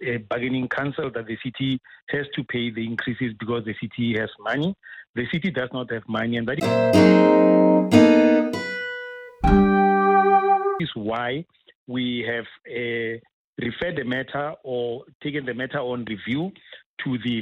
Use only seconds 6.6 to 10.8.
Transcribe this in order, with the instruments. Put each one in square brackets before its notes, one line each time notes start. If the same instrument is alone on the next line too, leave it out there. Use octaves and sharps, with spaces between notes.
[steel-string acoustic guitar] A#2 C5 E5
F#3 A#3 C4 D#4 G#4
A#3 B3 D#4 A4
B4
[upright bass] G3 D4 [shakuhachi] G4 [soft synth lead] G5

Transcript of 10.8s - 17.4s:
is why we have uh, referred the matter or taken the matter on review to the